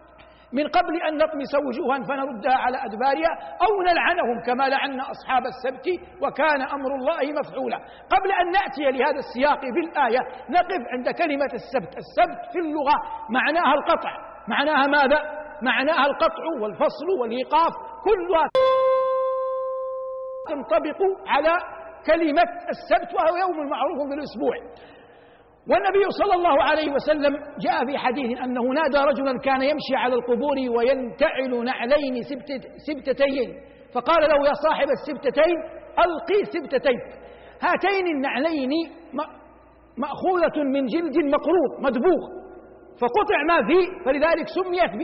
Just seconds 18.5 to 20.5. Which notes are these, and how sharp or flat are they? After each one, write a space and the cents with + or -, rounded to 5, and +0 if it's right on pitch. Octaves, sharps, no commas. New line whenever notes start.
C5 +0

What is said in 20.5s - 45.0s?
تنطبق على كلمة السبت وهو يوم معروف بالأسبوع. والنبي صلى الله عليه وسلم جاء في حديث أنه نادى رجلا كان يمشي على القبور وينتعل نعلين سبتتين. فقال له يا صاحب السبتتين ألقي سبتتين. هاتين النعلين مأخوذة من جلد مقروض مدبوغ. فقطع ما فيه فلذلك سميت